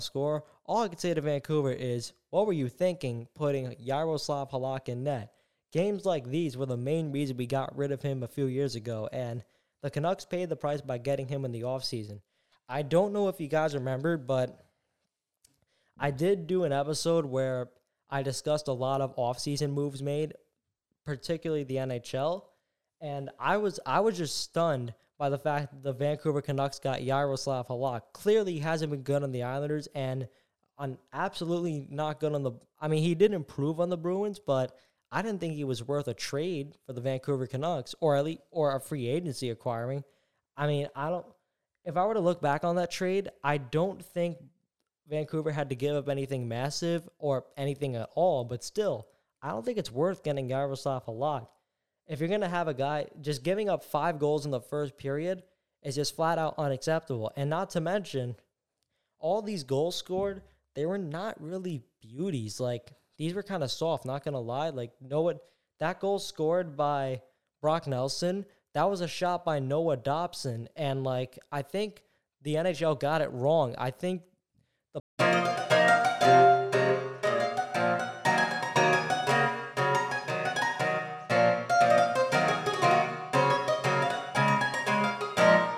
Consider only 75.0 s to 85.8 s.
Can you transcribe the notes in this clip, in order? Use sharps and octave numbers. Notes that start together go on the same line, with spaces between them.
F3 A#3 D#4 C#5
D#5
F5
F#5
F3 A#3 D#4 G#5
F5
F#5
C3 F3 G#3 C#4 F5
C3 F3 G#3 C#4
A#2 F3 G#3 D#5
F5
F#5
A#2 F3
F#5
D#3 F#3 A#3 A#5
G#5
G#5
A#5
D#3 F#3 A#3 A#5
G#5
F#5
C#3 F#3 A#3
C#3 F#3
A#5
G#5
D#3 F#3
F#5
G#5
A#5
D#3 F#3
A#2 F3 A#3 C#4
F5
A#2 F3
D#5
F5
C5
D#3 F#3 A#3 A#4
G#4
G#4
F#4
D#3 F#3 A#3 F4
F#4
C#3 F#3 C#4 C5
C#5
D#5
C#3 F#3 A#3 C#4
F5
F#5
C#3 G#3 G#5
A#5
G#5
A#5
C#3 G#3 G#5
F5
G#4
A#2 F3 G#3 D#4 A#4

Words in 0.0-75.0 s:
score. All I can say to Vancouver is, what were you thinking putting Yaroslav Halak in net? Games like these were the main reason we got rid of him a few years ago, and the Canucks paid the price by getting him in the offseason. I don't know if you guys remember, but I did do an episode where I discussed a lot of offseason moves made, particularly the NHL, and I was I was just stunned by the fact that the Vancouver Canucks got Yaroslav Halak. Clearly, he hasn't been good on the Islanders, and on absolutely not good on the. I mean, he did improve on the Bruins, but I didn't think he was worth a trade for the Vancouver Canucks, or at least or a free agency acquiring. I mean, I don't. If I were to look back on that trade, I don't think Vancouver had to give up anything massive or anything at all. But still, I don't think it's worth getting Yaroslav Halak. If you're gonna have a guy just giving up five goals in the first period is just flat out unacceptable. And not to mention, all these goals scored, they were not really beauties. Like these were kind of soft, not gonna lie. Like Noah, that goal scored by Brock Nelson, that was a shot by Noah Dobson, and like I think the NHL got it wrong. I think the